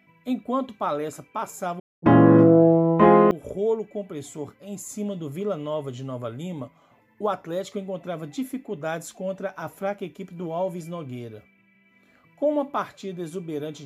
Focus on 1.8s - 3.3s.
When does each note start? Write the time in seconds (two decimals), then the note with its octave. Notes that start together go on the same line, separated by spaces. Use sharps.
2.05 A#2 E3 G#3 C#4
2.99 G#3 C4 F4 G#4